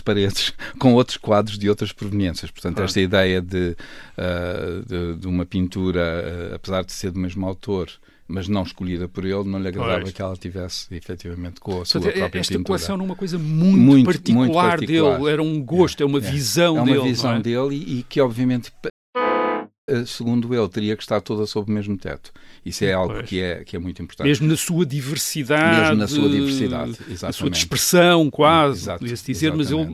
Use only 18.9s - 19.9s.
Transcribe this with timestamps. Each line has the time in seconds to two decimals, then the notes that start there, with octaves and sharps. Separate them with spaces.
19.15 B3
19.18 G#2
19.21 A3
19.24 F3